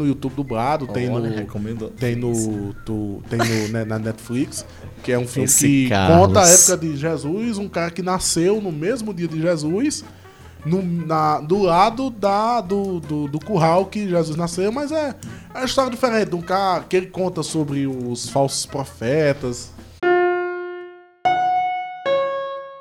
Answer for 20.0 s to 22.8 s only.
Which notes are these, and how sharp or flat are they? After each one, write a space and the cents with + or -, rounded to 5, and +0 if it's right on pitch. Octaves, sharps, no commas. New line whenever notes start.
F4 +30
F#5 -20
C#5 -20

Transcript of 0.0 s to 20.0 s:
YouTube dublado, tem Olha, no. recomendo. Tem no. tu- tem no né, na Netflix, que é um filme Esse que Carlos. conta a época de Jesus, um cara que nasceu no mesmo dia de Jesus. No, na- do lado da, do, do, do curral que Jesus nasceu, mas é, é uma história diferente. Um cara que ele conta sobre os falsos profetas.